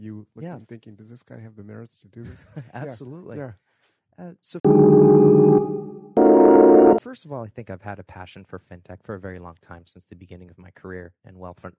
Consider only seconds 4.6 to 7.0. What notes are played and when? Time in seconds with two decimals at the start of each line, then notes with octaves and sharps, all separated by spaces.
4.65 D3 D#3 F#3 G#3 G4 G#4
6.17 A3 C#4 D#4 F4 F#4 A#4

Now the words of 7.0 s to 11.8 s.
first of all, I think I've had a passion for fintech for a very long time since the beginning of my career, and Wealthfront